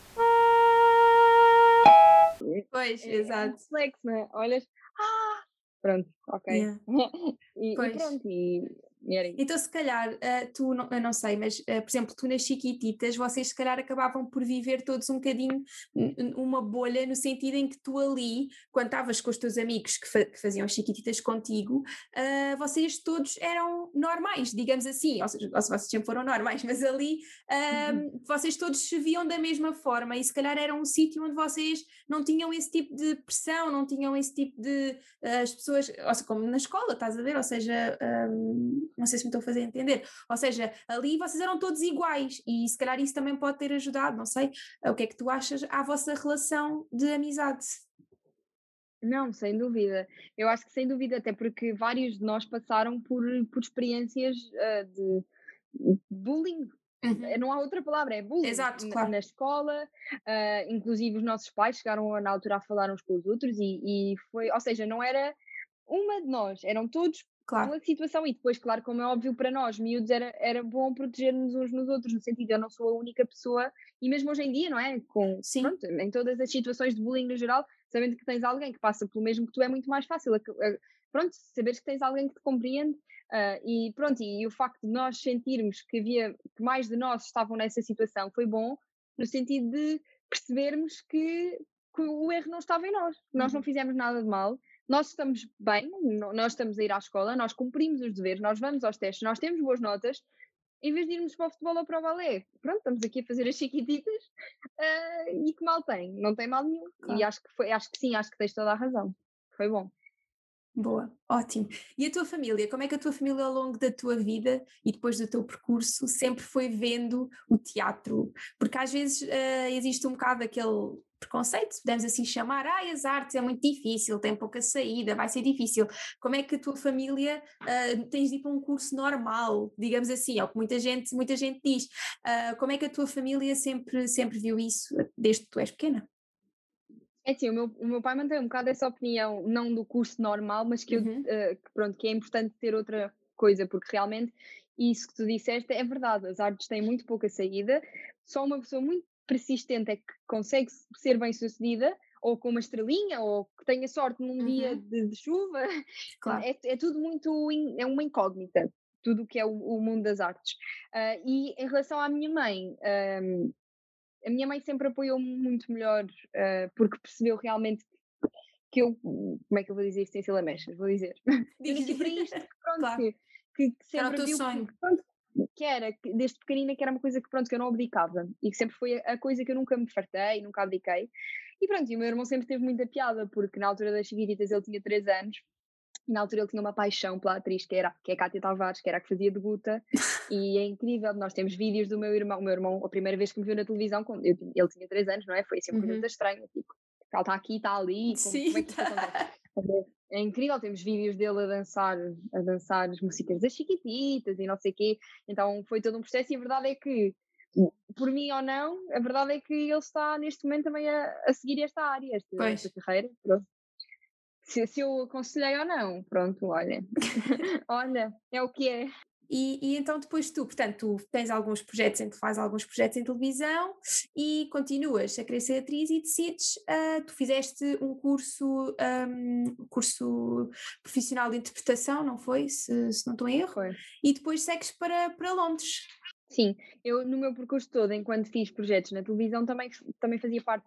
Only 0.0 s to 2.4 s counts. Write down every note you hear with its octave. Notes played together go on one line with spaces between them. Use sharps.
A#4
E5 G#5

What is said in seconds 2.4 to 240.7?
Pois, é, exato. É complexo, não é? Olhas, ah, pronto, ok. Yeah. e, e, pronto, e Então, se calhar, uh, tu, não, eu não sei, mas, uh, por exemplo, tu nas Chiquititas, vocês se calhar acabavam por viver todos um bocadinho uma bolha, no sentido em que tu ali, quando estavas com os teus amigos que, fa que faziam as Chiquititas contigo, uh, vocês todos eram normais, digamos assim, ou seja, ou se vocês sempre foram normais, mas ali uhum. vocês todos se viam da mesma forma e se calhar era um sítio onde vocês não tinham esse tipo de pressão, não tinham esse tipo de. as pessoas, ou seja, como na escola, estás a ver? Ou seja, um, não sei se me estou a fazer entender. Ou seja, ali vocês eram todos iguais e se calhar isso também pode ter ajudado, não sei. O que é que tu achas à vossa relação de amizade? Não, sem dúvida. Eu acho que sem dúvida, até porque vários de nós passaram por, por experiências uh, de bullying. Uhum. Não há outra palavra, é bullying. Exato, na, claro. na escola, uh, inclusive os nossos pais chegaram na altura a falar uns com os outros e, e foi, ou seja, não era uma de nós, eram todos claro. uma situação. E depois, claro, como é óbvio para nós, miúdos, era, era bom proteger-nos uns nos outros, no sentido, eu não sou a única pessoa, e mesmo hoje em dia, não é? Com, Sim. Pronto, em todas as situações de bullying no geral, sabendo que tens alguém que passa pelo mesmo que tu, é muito mais fácil. Pronto, saberes que tens alguém que te compreende. Uh, e pronto, e, e, o facto de nós sentirmos que havia que mais de nós estavam nessa situação foi bom, no sentido de percebermos que, que o erro não estava em nós, que nós não uhum. fizemos nada de mal nós estamos bem, nós estamos a ir à escola, nós cumprimos os deveres, nós vamos aos testes, nós temos boas notas, em vez de irmos para o futebol ou para o balé. Pronto, estamos aqui a fazer as chiquititas uh, e que mal tem? Não tem mal nenhum. Claro. E acho que, foi, acho que sim, acho que tens toda a razão. Foi bom. Boa, ótimo. E a tua família? Como é que a tua família ao longo da tua vida e depois do teu percurso sempre foi vendo o teatro? Porque às vezes uh, existe um bocado aquele preconceito, podemos assim chamar, ah, as artes é muito difícil, tem pouca saída, vai ser difícil. Como é que a tua família uh, tens de ir para um curso normal, digamos assim, é o que muita gente, muita gente diz. Uh, como é que a tua família sempre, sempre viu isso desde que tu és pequena? É assim, o meu, o meu pai mantém um bocado essa opinião, não do curso normal, mas que, uhum. eu, uh, que, pronto, que é importante ter outra coisa, porque realmente isso que tu disseste é verdade, as artes têm muito pouca saída, só uma pessoa muito persistente é que consegue ser bem sucedida, ou com uma estrelinha, ou que tenha sorte num uhum. dia de, de chuva. Claro. É, é, tudo muito, in, é uma incógnita, tudo o que é o, o mundo das artes. Uh, e em relação à minha mãe, um, a minha mãe sempre apoiou-me muito melhor, uh, porque percebeu realmente que eu, como é que eu vou dizer isto sem ser lamechas? Vou dizer. Diz para isto, pronto, claro. que, que, sempre Era o teu viu sonho. Que, pronto, que era, desde pequenina, que era uma coisa que pronto, que eu não abdicava e que sempre foi a coisa que eu nunca me fartei, nunca abdiquei. E pronto, e o meu irmão sempre teve muita piada, porque na altura das Chiquititas ele tinha 3 anos e na altura ele tinha uma paixão pela atriz que era que é a Cátia Tavares, que era a que fazia de Guta, e é incrível, nós temos vídeos do meu irmão, o meu irmão, a primeira vez que me viu na televisão, quando eu, ele tinha 3 anos, não é? Foi sempre uma uhum. coisa estranha, tipo, ela está aqui, está ali, como, Sim, como é que tá. É incrível, temos vídeos dele a dançar, a dançar as músicas das Chiquititas e não sei o quê. Então foi todo um processo e a verdade é que, por mim ou não, a verdade é que ele está neste momento também a, a seguir esta área, esta, esta carreira. Se, se eu aconselhei ou não, pronto, olha. olha, é o que é. E, e, então depois tu, portanto, tu tens alguns projetos, em, fazes alguns projetos em televisão e continuas a querer ser atriz e decides, uh, tu fizeste um curso, um, curso profissional de interpretação, não foi? Se, se não estou em erro. Foi. E depois segues para, para Londres. Sim, eu no meu percurso todo, enquanto fiz projetos na televisão, também, também fazia parte